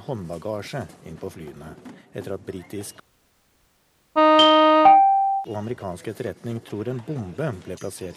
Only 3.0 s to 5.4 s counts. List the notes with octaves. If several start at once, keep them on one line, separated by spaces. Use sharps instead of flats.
D#4
G7
G5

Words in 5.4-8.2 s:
og amerikansk etterretning tror en bombe ble plassert